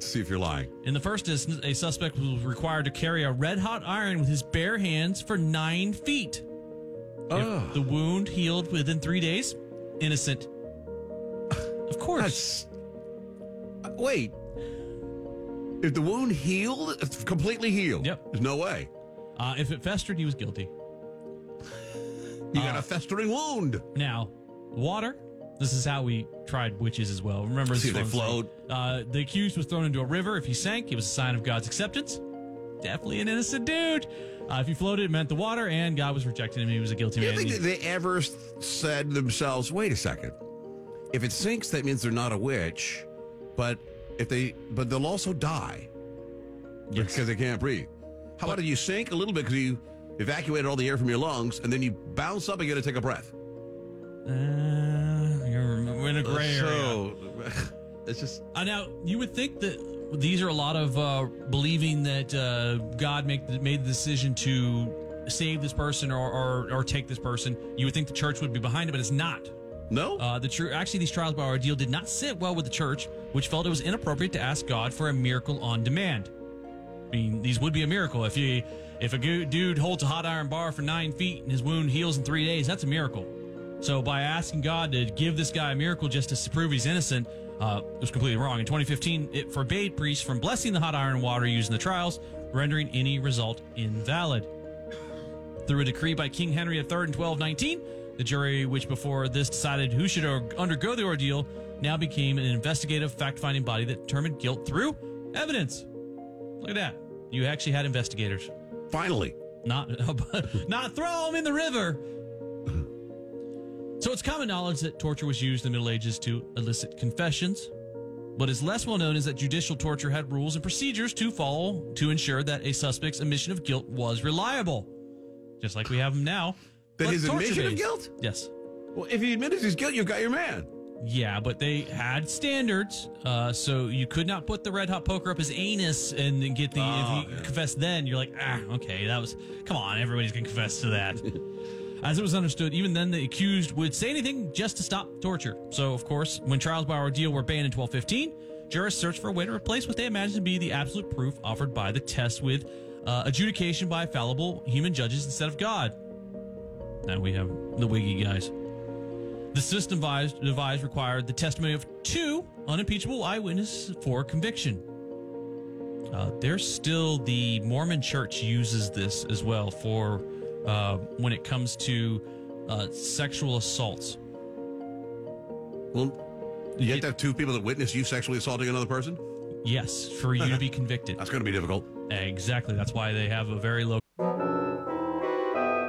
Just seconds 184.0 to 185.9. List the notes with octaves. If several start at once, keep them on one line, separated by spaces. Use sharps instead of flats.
B2 F3 F#3
C#2 F#2 B2 C#4 D4 E6
E2 C4 D#4 E4
C4 D#4 E4 F#4 G4 B4
F2 B2 B3 E5 G5 D#6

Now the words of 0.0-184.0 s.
see if you're lying? In the first instance, a suspect was required to carry a red hot iron with his bare hands for nine feet. If the wound healed within three days, innocent. Of course. Wait. If the wound healed, it's completely healed. Yep. There's no way. Uh, if it festered, he was guilty. You got a festering wound. Now, water. This is how we tried witches as well. Remember, See they float. Uh, the accused was thrown into a river. If he sank, it was a sign of God's acceptance. Definitely an innocent dude. Uh, if he floated, it meant the water, and God was rejecting him. He was a guilty you man. think they ever said themselves, wait a second. If it sinks, that means they're not a witch. But if they, but they'll also die because they can't breathe. How about if you sink a little bit because you evacuated all the air from your lungs and then you bounce up and again to take a breath? Uh, you're in a gray area. So, it's just Uh, now, you would think that these are a lot of uh, believing that uh, God make made the decision to save this person or, or, or take this person. You would think the church would be behind it, but it's not. No. Uh, the true actually, these trials by ordeal did not sit well with the church, which felt it was inappropriate to ask God for a miracle on demand. I mean, these would be a miracle if you if a dude holds a hot iron bar for nine feet and his wound heals in three days. That's a miracle. So by asking God to give this guy a miracle just to prove he's innocent, uh, it was completely wrong. In 2015, it forbade priests from blessing the hot iron water used in the trials, rendering any result invalid. Through a decree by King Henry III in 1219, The jury, which before this decided who should undergo the ordeal, now became an investigative, fact finding body that determined guilt through evidence. Look at that. You actually had investigators. Finally. Not, not throw them in the river. So it's common knowledge that torture was used in the Middle Ages to elicit confessions. What is less well known is that judicial torture had rules and procedures to follow to ensure that a suspect's admission of guilt was reliable. Just like we have them now. That his torture admission of guilt? Yes. Well, if he admits his guilt, you've got your man. Yeah, but they had standards, uh, so you could not put the red hot poker up his anus and then get the. Oh, if he confessed then, you're like, ah, okay, that was. Come on, everybody's gonna confess to that. As it was understood, even then, the accused would say anything just to stop torture. So, of course, when trials by ordeal were banned in 1215, jurists searched for a way to replace what they imagined to be the absolute proof offered by the test with uh, adjudication by fallible human judges instead of God. Now we have the wiggy guys. The system devised, devised required the testimony of two unimpeachable eyewitnesses for conviction. Uh, there's still the Mormon Church uses this as well for uh, when it comes to uh, sexual assaults. Well, you have to have two people that witness you sexually assaulting another person? Yes, for you to be convicted. That's going to be difficult. Exactly. That's why they have a very low